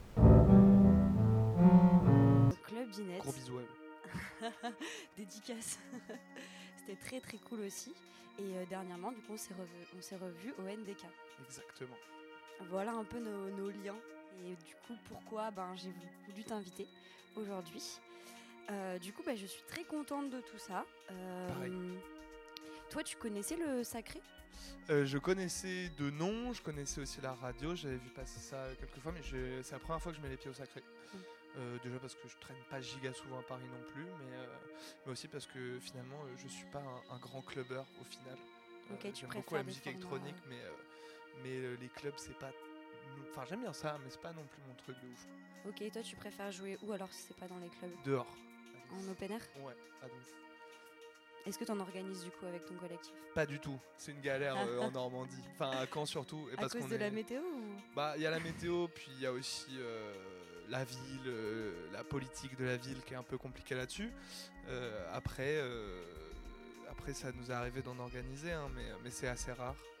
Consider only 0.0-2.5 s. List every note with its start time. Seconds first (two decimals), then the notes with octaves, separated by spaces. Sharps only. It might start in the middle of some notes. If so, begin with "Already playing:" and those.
0.17 A1 D2
0.47 B2 G3
0.80 E2
1.15 A2
1.56 F3 F#3
2.03 A#2 C#3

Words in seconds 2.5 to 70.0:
Au Club Dinette. Gros bisous. Dédicace. c'était très très cool aussi. Et euh, dernièrement, du coup, on s'est revu, au NDK. Exactement. Voilà un peu nos, nos liens. Et du coup, pourquoi ben, j'ai voulu t'inviter aujourd'hui. Euh, du coup, ben, je suis très contente de tout ça. Euh, Pareil. Toi, tu connaissais le sacré? Euh, je connaissais de nom, je connaissais aussi la radio, j'avais vu passer ça quelques fois, mais c'est la première fois que je mets les pieds au sacré. Mm. Euh, déjà parce que je traîne pas giga souvent à Paris non plus, mais, euh, mais aussi parce que finalement je suis pas un, un grand clubbeur au final. Ok, tu j'aime beaucoup la musique électronique, mais, mais les clubs c'est pas. Enfin j'aime bien ça, mais c'est pas non plus mon truc de ouf. Ok, toi, tu préfères jouer où alors si c'est pas dans les clubs? Dehors. En open air? Ouais, à Donf. Est-ce que tu en organises du coup avec ton collectif? Pas du tout, c'est une galère euh, en Normandie. Enfin à Caen surtout. Et À parce cause de la météo ou... Bah, il y a la météo, puis il y a aussi euh, la ville, euh, la politique de la ville qui est un peu compliquée là-dessus. Après, après, ça nous est arrivé d'en organiser, hein, mais, mais c'est assez rare.